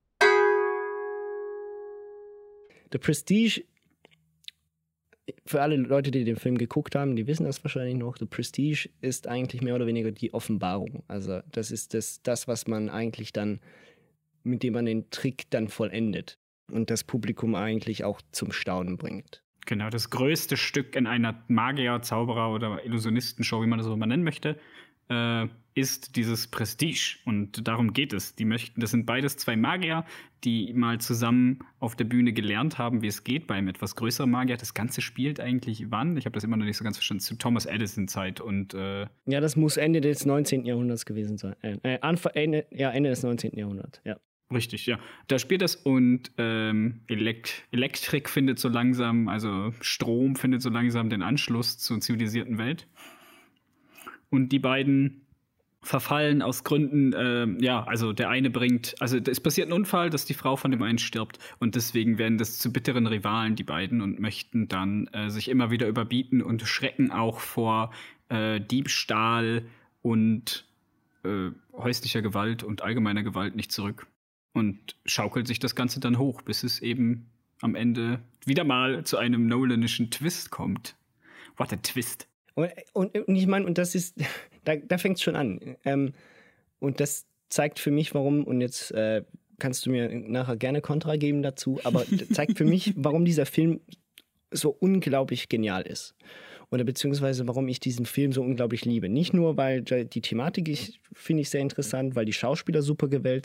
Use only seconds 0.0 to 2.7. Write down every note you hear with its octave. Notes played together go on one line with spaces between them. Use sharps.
F#4 G#4 B5 G6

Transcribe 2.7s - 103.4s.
The Prestige, für alle Leute, die den Film geguckt haben, die wissen das wahrscheinlich noch, The Prestige ist eigentlich mehr oder weniger die Offenbarung. Also das ist das, das was man eigentlich dann, mit dem man den Trick dann vollendet und das Publikum eigentlich auch zum Staunen bringt. Genau, das größte Stück in einer Magier, Zauberer oder Illusionistenshow, wie man das so mal nennen möchte, äh, ist dieses Prestige. Und darum geht es. Die möchten, das sind beides zwei Magier, die mal zusammen auf der Bühne gelernt haben, wie es geht bei einem etwas größeren Magier. Das Ganze spielt eigentlich wann? Ich habe das immer noch nicht so ganz verstanden. Zu Thomas Edison-Zeit und äh Ja, das muss Ende des 19. Jahrhunderts gewesen sein. Äh, äh, Anfang, Ende, ja, Ende des 19. Jahrhunderts, ja. Richtig, ja. Da spielt das und ähm, Elekt Elektrik findet so langsam, also Strom findet so langsam den Anschluss zur zivilisierten Welt. Und die beiden verfallen aus Gründen, äh, ja, also der eine bringt, also es passiert ein Unfall, dass die Frau von dem einen stirbt und deswegen werden das zu bitteren Rivalen, die beiden, und möchten dann äh, sich immer wieder überbieten und schrecken auch vor äh, Diebstahl und äh, häuslicher Gewalt und allgemeiner Gewalt nicht zurück. Und schaukelt sich das Ganze dann hoch, bis es eben am Ende wieder mal zu einem Nolanischen Twist kommt. What a Twist. Und, und, und ich meine, und das ist, da, da fängt es schon an. Ähm, und das zeigt für mich, warum, und jetzt äh, kannst du mir nachher gerne Kontra geben dazu, aber zeigt für mich, warum dieser Film so unglaublich genial ist oder beziehungsweise warum ich diesen Film so unglaublich liebe. Nicht nur, weil die Thematik ich finde ich sehr interessant, weil die Schauspieler super gewählt